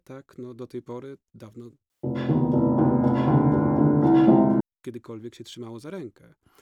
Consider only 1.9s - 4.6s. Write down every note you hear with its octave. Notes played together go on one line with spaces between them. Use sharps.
F1
D#2 D#3 B3
F1
D#2 D#3 B3
F1
D#2 D3
F1
D#2 D3
C2
C3 F3 G#3